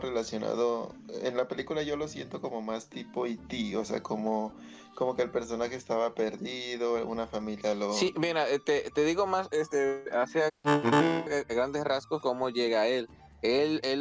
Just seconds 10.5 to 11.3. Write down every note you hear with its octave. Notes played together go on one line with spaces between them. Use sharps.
D3
A#2
D3
E3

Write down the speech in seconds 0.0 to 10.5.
relacionado. En la película yo lo siento como más tipo E.T. O sea, como, como que el personaje estaba perdido, una familia lo. Sí, mira, eh, te, te digo más, este, hacia